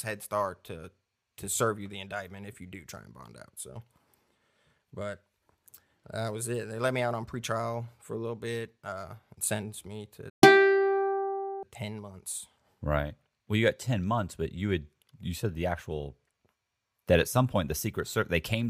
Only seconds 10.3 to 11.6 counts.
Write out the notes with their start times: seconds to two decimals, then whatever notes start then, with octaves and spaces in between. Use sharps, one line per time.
10.43 G4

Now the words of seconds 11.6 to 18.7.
ten months. Right. Well, you got ten months, but you had you said the actual that at some point the Secret Service they came